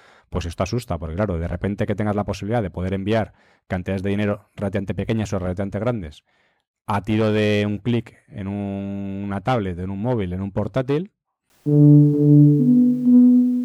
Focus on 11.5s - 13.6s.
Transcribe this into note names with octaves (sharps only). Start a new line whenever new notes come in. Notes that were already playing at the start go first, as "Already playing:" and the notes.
D3
D3
B3
B3